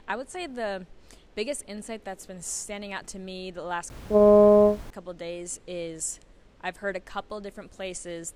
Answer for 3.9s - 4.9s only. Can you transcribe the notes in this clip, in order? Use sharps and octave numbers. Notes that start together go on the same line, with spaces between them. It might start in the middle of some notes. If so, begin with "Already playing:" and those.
G#3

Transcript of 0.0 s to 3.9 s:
i would say the biggest insight that's been standing out to me the last